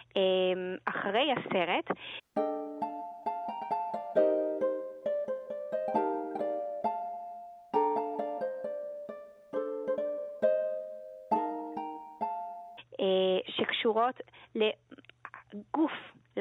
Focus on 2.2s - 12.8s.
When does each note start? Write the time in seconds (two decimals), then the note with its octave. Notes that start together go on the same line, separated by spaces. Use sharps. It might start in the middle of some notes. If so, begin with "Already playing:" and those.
2.36 D4 A4 D#5 G5
2.82 F5 A5
3.26 F5 A5
3.48 G5 A#5
3.62 G5
3.71 F5 A5
3.94 D5 F5
4.15 D#4 G4 A#4 C5 D#5
4.61 C5
5.06 D5
5.28 C5
5.50 D5
5.72 C5 D#5
5.88 G5
5.94 D#4 G4 A#4 F5 A5
6.35 G5
6.39 D5 F5
6.84 F5 A5
7.74 D4 A4 G5 A#5
7.96 F5 A5
8.19 D5 F5
8.41 C5 D#5
8.64 D5
9.09 D5
9.53 D4 A4 C5
9.87 C5
9.98 D5
10.42 C5 D#5
11.31 D#4 A#4 F5 A5
11.77 G5 A#5
12.21 F5 A5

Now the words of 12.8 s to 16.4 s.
אה, שקשורות לגוף, ל,